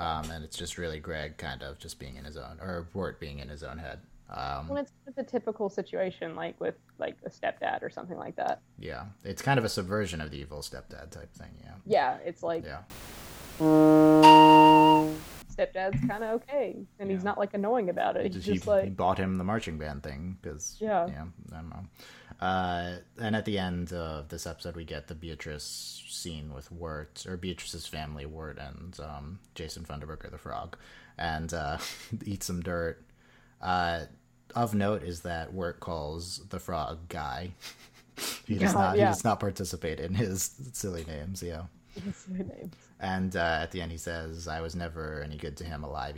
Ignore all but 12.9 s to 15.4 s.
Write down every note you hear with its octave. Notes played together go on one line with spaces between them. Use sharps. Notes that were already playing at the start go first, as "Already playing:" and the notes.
D#3
A#5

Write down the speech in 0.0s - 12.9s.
Um, and it's just really Greg kind of just being in his own or Wirt being in his own head. Um, When it's, a typical situation, like with like a stepdad or something like that. yeah, it's kind of a subversion of the evil stepdad type thing. Yeah, Yeah, it's like Yeah.